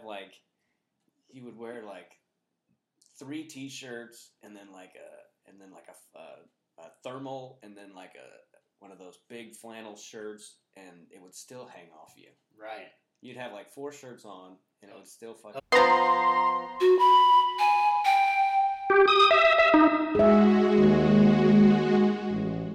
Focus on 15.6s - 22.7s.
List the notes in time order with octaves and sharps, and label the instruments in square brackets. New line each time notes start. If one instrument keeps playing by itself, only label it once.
[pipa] F3 B3 [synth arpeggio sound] A#5 C6
[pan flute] F#4
B5
G#5
G5
[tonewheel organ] G4
D#6
E5
E5
D#4
[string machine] G#3 F#4 [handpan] G#4 E5
[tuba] D#2
A1